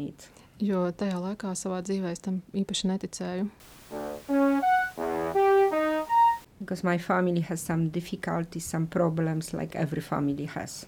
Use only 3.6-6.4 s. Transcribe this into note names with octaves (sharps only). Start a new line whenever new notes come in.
D2
C#4
F#5
E2
G4
D#4
A#5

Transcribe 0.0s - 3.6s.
it. Jo tajā laikā savā dzīvē es tam īpaši neticēju.